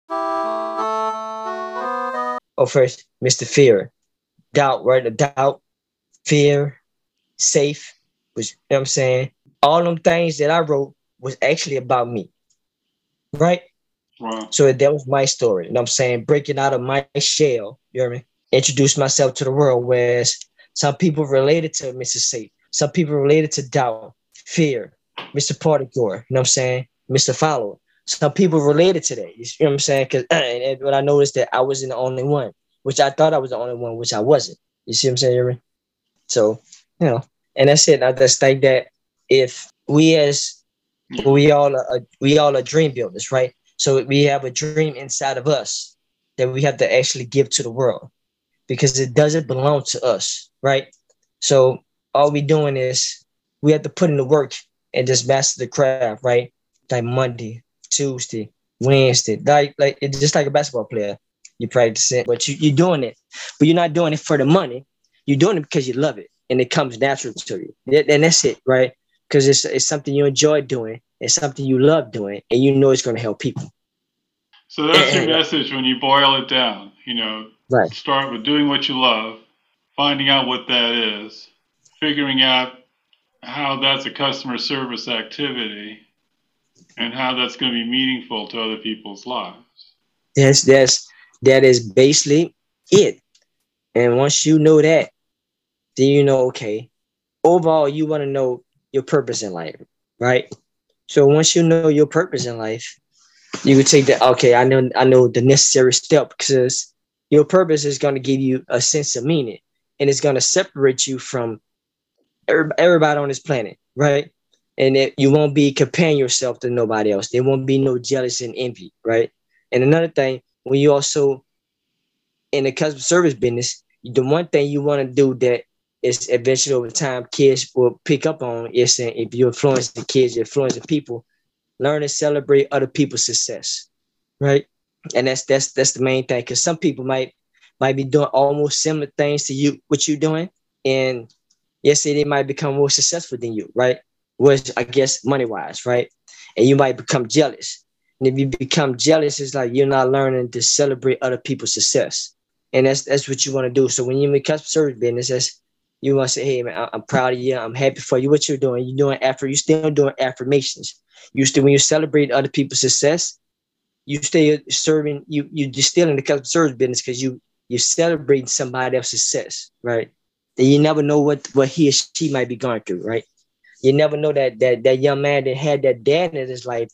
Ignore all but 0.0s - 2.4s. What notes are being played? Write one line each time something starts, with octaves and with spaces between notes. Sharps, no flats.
E4 G4
A3
A3 A4
A3
F#4
B4
B3 C5
B3 D#5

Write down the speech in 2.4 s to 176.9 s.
Oh, first, Mr. Fear. Doubt, right? The doubt, fear, safe, which you know what I'm saying? All them things that I wrote was actually about me. Right? Wow. So that was my story. You know what I'm saying? Breaking out of my shell, you hear me? Introduce myself to the world, whereas some people related to Mr. Safe, some people related to doubt, fear, Mr. Particore, you know what I'm saying? Mr. Follower. Some people related to that. You know what I'm saying? Cause and, and when I noticed that I wasn't the only one, which I thought I was the only one, which I wasn't. You see what I'm saying? So, you know, and that's it. I just think that if we as we all are we all are dream builders, right? So we have a dream inside of us that we have to actually give to the world because it doesn't belong to us, right? So all we doing is we have to put in the work and just master the craft, right? Like Monday, Tuesday, Wednesday, like like it's just like a basketball player. You practice it, but you, you're doing it, but you're not doing it for the money. You're doing it because you love it. And it comes natural to you. And that's it, right? Because it's it's something you enjoy doing, it's something you love doing, and you know it's going to help people. So that's your message when you boil it down. You know, Right. start with doing what you love, finding out what that is, figuring out how that's a customer service activity, and how that's going to be meaningful to other people's lives. That's that's that is basically it. And once you know that, then you know, okay, overall you want to know your purpose in life, right? So once you know your purpose in life, you can take that, okay, I know I know the necessary step because your purpose is going to give you a sense of meaning and it's going to separate you from everybody on this planet, right? And it, you won't be comparing yourself to nobody else. There won't be no jealousy and envy, right? And another thing, when you also in the customer service business, the one thing you want to do that is eventually over time kids will pick up on is saying if you influence the kids, you influence the people, learn to celebrate other people's success, right? And that's that's that's the main thing because some people might might be doing almost similar things to you what you're doing, and yes, they might become more successful than you, right? Which I guess money wise, right? And you might become jealous. And if you become jealous, it's like you're not learning to celebrate other people's success. And that's that's what you want to do. So when you're in customer service business, that's, you want to say, hey man, I'm proud of you. I'm happy for you. What you're doing. You're doing after you're still doing affirmations. You still when you celebrate other people's success, you stay serving, you you just still in the customer service business because you you're celebrating somebody else's success, right? And you never know what what he or she might be going through, right? You never know that that that young man that had that dad in his life